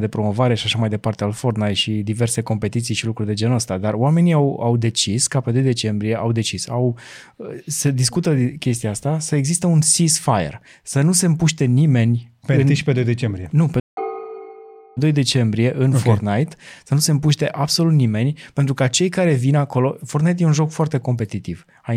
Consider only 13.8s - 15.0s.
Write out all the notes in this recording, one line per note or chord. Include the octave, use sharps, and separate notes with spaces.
G4 A4 G5